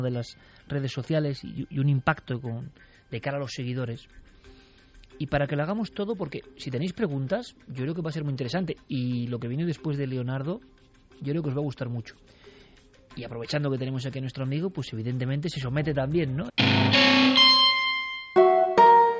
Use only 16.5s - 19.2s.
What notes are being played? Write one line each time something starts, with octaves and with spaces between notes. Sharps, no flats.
G#2 C3
C4 C#5
C6
F#4 E5
A#4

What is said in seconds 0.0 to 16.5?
de las redes sociales y, un impacto con, de cara a los seguidores. Y para que lo hagamos todo, porque si tenéis preguntas, yo creo que va a ser muy interesante. Y lo que viene después de Leonardo, yo creo que os va a gustar mucho. Y aprovechando que tenemos aquí a nuestro amigo, pues evidentemente se somete también ¿no?